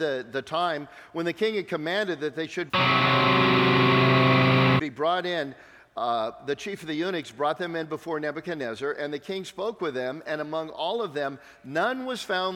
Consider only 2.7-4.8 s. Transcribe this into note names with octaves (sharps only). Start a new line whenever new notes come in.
C3 F#3